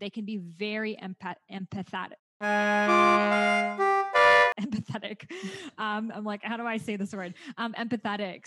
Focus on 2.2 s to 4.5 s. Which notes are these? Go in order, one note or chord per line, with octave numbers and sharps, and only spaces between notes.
G#3 G#5
F4 D6
F5
G4
B4 D5 F5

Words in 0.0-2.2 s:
They can be very empath- empathetic.